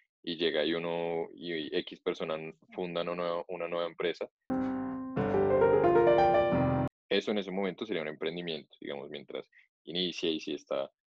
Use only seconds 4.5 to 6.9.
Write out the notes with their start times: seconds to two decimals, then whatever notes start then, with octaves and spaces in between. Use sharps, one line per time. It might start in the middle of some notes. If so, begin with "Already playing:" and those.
Already playing: G#1 G2 D#3 G3 C4
5.16 G1 G2 D3
5.34 G4
5.50 C5
5.61 A#4
5.73 G#4
5.84 F4
5.95 A#4
6.07 D5
6.18 G5
6.34 D5
6.52 F1 F2 C3 D#3 G3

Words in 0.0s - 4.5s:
y llega y uno y X personas fundan una, una nueva empresa.